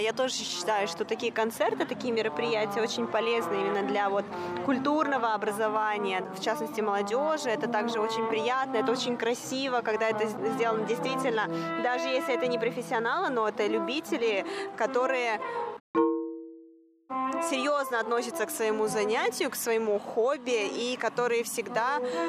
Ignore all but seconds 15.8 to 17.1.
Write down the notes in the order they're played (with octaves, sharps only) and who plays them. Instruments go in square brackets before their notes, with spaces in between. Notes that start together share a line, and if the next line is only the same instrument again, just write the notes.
[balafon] E4 A#4 A#5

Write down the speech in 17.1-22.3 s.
серьезно относятся к своему занятию, к своему хобби и которые всегда